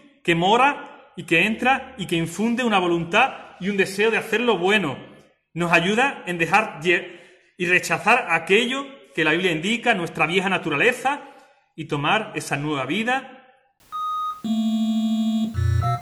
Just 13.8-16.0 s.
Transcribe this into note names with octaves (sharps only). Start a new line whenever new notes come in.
D#6
A3 A#3
F2 A#2
B2 F5 E6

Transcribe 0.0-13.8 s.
que mora y que entra y que infunde una voluntad y un deseo de hacer lo bueno. Nos ayuda en dejar y rechazar aquello que la Biblia indica, nuestra vieja naturaleza, y tomar esa nueva vida.